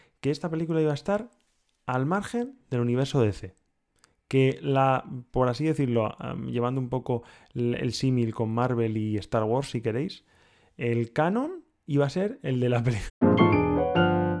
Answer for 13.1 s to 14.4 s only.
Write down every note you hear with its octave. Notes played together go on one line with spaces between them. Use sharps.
G2 A#2 F3 G#3 C4
G#2 F4 A4 C#6 C7 G7
E1 D4 G#4 D7
B4 C#5 F#5
G1 F3 F#5 F6 F#6 F7